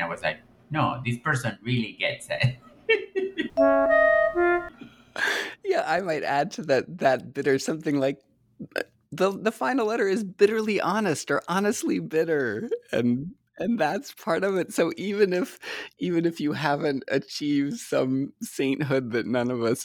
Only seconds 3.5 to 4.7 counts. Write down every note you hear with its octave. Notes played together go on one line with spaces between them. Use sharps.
C#4 E5
D#5
F4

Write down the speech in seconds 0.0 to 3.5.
I was like, no, this person really gets it.